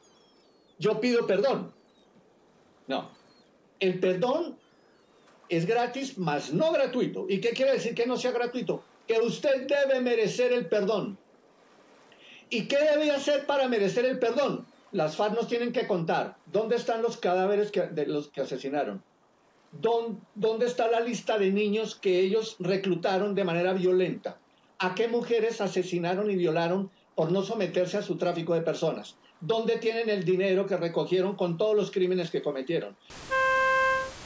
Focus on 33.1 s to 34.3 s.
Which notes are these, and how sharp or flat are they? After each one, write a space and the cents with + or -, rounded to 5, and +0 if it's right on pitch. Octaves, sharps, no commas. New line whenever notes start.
C5 +10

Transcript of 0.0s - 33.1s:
yo pido perdón. No. El perdón es gratis, mas no gratuito. ¿Y qué quiere decir que no sea gratuito? Que usted debe merecer el perdón. ¿Y qué debe hacer para merecer el perdón? Las FARC nos tienen que contar dónde están los cadáveres de los que asesinaron. ¿Dónde está la lista de niños que ellos reclutaron de manera violenta? ¿A qué mujeres asesinaron y violaron por no someterse a su tráfico de personas? ¿Dónde tienen el dinero que recogieron con todos los crímenes que cometieron?